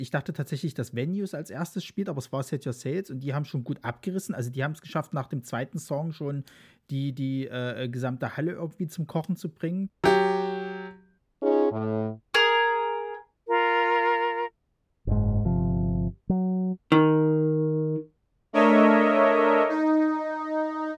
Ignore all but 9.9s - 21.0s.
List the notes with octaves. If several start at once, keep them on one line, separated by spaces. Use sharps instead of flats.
F#3 G4
C#4 D#4 F4 G#4 C#5
A2
G#4 A#4
F4 A#4
F#1 G#2
G1 C3 F3
F#3
D#3
A3 D4 A#4 C#5 D#5 E5
D#4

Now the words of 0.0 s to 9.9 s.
Ich dachte tatsächlich, dass Venues als erstes spielt, aber es war Set Your Sales und die haben schon gut abgerissen. Also die haben es geschafft, nach dem zweiten Song schon die, die äh, gesamte Halle irgendwie zum Kochen zu bringen.